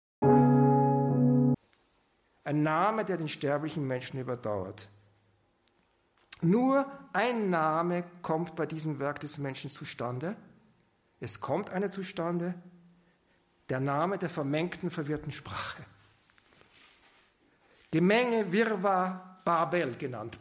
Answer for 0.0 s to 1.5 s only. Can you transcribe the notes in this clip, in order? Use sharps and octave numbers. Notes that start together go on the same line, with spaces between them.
C#3 B3 G#4 G#5
C#3 B3